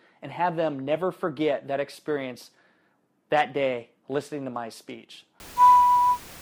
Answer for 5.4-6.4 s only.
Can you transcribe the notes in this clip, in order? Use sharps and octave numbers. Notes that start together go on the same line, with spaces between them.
B5